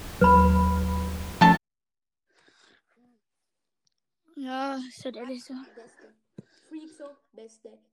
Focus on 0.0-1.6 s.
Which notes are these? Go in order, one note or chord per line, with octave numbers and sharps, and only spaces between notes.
D#2 F#3 B4 B5
D#3 F3 A3 C#4 A4 A5